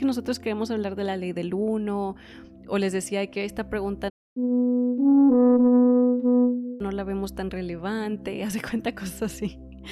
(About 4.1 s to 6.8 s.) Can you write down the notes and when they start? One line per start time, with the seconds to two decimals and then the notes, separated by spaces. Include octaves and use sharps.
4.37 B3
4.98 C#4
5.29 B3
5.59 B3
6.21 B3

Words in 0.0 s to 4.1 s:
que nosotros queremos hablar de la ley del uno, o les decía que esta pregunta